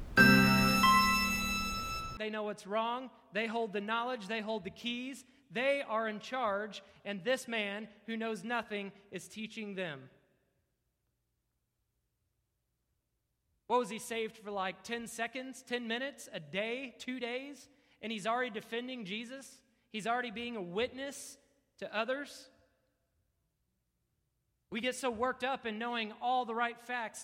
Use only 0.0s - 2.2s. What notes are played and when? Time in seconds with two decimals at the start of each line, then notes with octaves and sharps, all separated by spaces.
0.17 F2 C3 G3 A#3 E6 G6
0.83 C6 B6